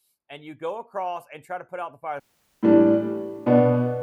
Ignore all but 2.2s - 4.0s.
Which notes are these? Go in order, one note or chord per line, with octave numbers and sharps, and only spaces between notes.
A2 E3 G3 D4
B2 B3 D4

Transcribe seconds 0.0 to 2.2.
and you go across and try to put out the fire.